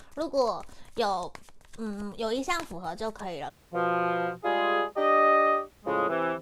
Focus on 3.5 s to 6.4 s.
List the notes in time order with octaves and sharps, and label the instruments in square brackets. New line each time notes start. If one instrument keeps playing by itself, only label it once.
[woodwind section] B2 F3
G3 G#3 F4 G#4
D4 G4 D#5
A2 C#3 F3 G#3
C3 E3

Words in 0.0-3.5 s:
如果有。嗯，有一项符合就可以了。